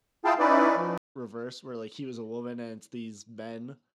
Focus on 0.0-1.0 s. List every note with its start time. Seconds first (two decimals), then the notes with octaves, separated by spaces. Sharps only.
0.25 E4 F4 G#4 F5 G5 A5
0.39 C#4 D#4 E4 B4 D5
0.77 F3